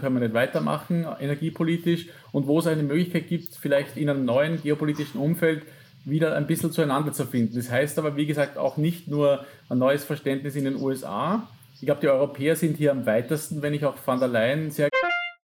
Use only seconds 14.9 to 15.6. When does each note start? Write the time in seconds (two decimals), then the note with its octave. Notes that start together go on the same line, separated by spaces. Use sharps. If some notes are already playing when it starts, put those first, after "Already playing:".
14.93 C5
15.01 F4
15.09 F5